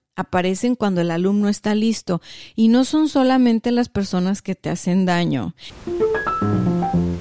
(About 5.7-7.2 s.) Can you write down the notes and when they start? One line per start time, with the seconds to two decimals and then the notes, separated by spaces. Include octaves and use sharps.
5.87 F4
6.00 A4
6.15 G#6
6.27 E6
6.42 G#2
6.53 B1
6.66 F3
6.82 G5
6.93 F2